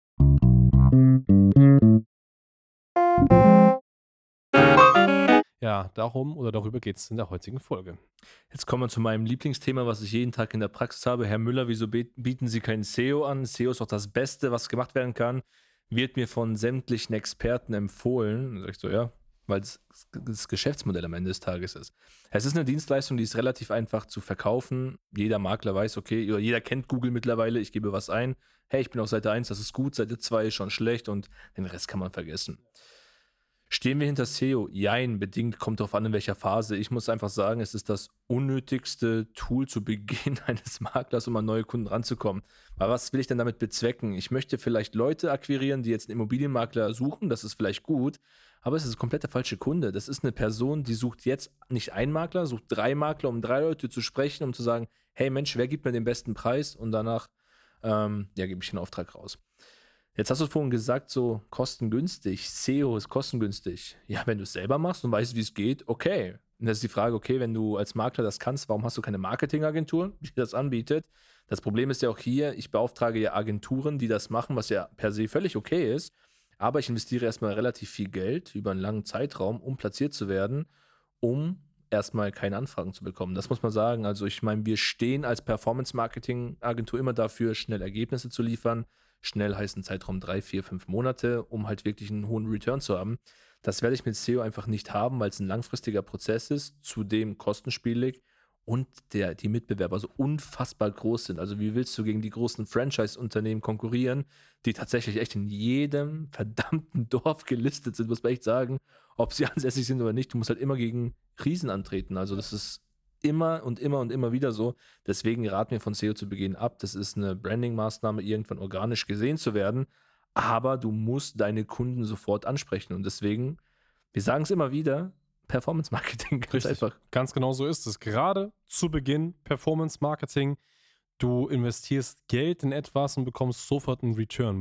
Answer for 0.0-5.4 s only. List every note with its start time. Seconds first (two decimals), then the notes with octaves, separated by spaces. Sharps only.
0.20 C#2
0.42 B1
0.73 C2
0.92 C3
1.29 G2
1.56 C#3
1.82 A2
2.96 F4
3.18 E1 C#4
3.30 B1 A2 F3 C4
3.44 F3 G#3
4.54 D#2 C#3 C#4 G4
4.77 C5 C6 C#6 D#6
4.95 G3 F4
5.07 C#4
5.28 B3 D#4 G#4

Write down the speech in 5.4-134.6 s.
ja, darum oder darüber geht es in der heutigen Folge. Jetzt kommen wir zu meinem Lieblingsthema, was ich jeden Tag in der Praxis habe. Herr Müller, wieso bieten Sie kein SEO an? SEO ist doch das Beste, was gemacht werden kann. Wird mir von sämtlichen Experten empfohlen. Dann sag ich so, ja, weil es das Geschäftsmodell am Ende des Tages ist. Es ist eine Dienstleistung, die ist relativ einfach zu verkaufen. Jeder Makler weiß, okay, jeder kennt Google mittlerweile, ich gebe was ein. Hey, ich bin auf Seite 1, das ist gut, Seite 2 ist schon schlecht und den Rest kann man vergessen. Stehen wir hinter SEO? Jein, bedingt, kommt darauf an, in welcher Phase. Ich muss einfach sagen, es ist das unnötigste Tool zu Beginn eines Maklers, um an neue Kunden ranzukommen. Aber was will ich denn damit bezwecken? Ich möchte vielleicht Leute akquirieren, die jetzt einen Immobilienmakler suchen, das ist vielleicht gut, aber es ist komplett der falsche Kunde. Das ist eine Person, die sucht jetzt nicht einen Makler, sucht drei Makler, um drei Leute zu sprechen, um zu sagen, hey Mensch, wer gibt mir den besten Preis? Und danach, ähm, ja, gebe ich den Auftrag raus. Jetzt hast du vorhin gesagt, so kostengünstig, SEO ist kostengünstig. Ja, wenn du es selber machst und weißt, wie es geht, okay. Und das ist die Frage, okay, wenn du als Makler das kannst, warum hast du keine Marketingagentur, die das anbietet? Das Problem ist ja auch hier, ich beauftrage ja Agenturen, die das machen, was ja per se völlig okay ist. Aber ich investiere erstmal relativ viel Geld über einen langen Zeitraum, um platziert zu werden, um erstmal keine Anfragen zu bekommen. Das muss man sagen. Also ich meine, wir stehen als Performance-Marketing-Agentur immer dafür, schnell Ergebnisse zu liefern. Schnell heißt ein Zeitraum drei, vier, fünf Monate, um halt wirklich einen hohen Return zu haben. Das werde ich mit SEO einfach nicht haben, weil es ein langfristiger Prozess ist, zudem kostenspielig und der, die Mitbewerber so unfassbar groß sind. Also wie willst du gegen die großen Franchise-Unternehmen konkurrieren, die tatsächlich echt in jedem verdammten Dorf gelistet sind, muss man echt sagen, ob sie ansässig sind oder nicht. Du musst halt immer gegen Riesen antreten. Also das ist immer und immer und immer wieder so. Deswegen raten wir von SEO zu Beginn ab. Das ist eine Branding-Maßnahme, irgendwann organisch gesehen zu werden. Aber du musst deine Kunden sofort ansprechen. Und deswegen, wir sagen es immer wieder, Performance Marketing. Ganz Richtig. einfach. Ganz genau so ist es. Gerade zu Beginn Performance Marketing. Du investierst Geld in etwas und bekommst sofort einen Return.